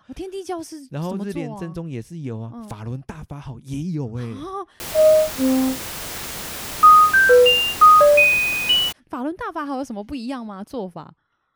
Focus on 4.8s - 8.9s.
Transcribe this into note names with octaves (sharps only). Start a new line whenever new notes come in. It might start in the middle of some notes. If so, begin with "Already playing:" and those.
D#5
C4
D#6
G6
B4
F7
D#6
D5
D#7
F#7